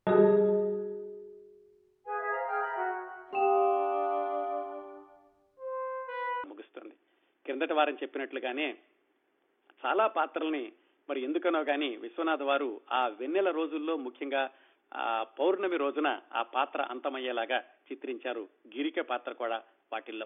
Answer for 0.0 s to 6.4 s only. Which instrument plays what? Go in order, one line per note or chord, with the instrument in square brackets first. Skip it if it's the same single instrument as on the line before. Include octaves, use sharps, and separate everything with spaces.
[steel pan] G3 A4 D#5 [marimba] F#4 G#4
[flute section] G#4 B4 F5 G#5
G#4 E5
C5 F5 A#5
G#4 G5 F6 G6
E5 A#5 B5
F#4
[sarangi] D4 [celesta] G4 G5 E7 [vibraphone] F5 C6 D#6
[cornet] C5
B4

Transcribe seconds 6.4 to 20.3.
ముగుస్తుంది. కిందటి వారం చెప్పినట్లుగానే చాలా పాత్రల్ని మరి ఎందుకనో కానీ విశ్వనాథ్ వారు ఆ వెన్నెల రోజుల్లో ముఖ్యంగా ఆ పౌర్ణమి రోజున ఆ పాత్ర అంతమయ్యేలాగా చిత్రించారు గిరిక పాత్ర కూడా వాటిల్లో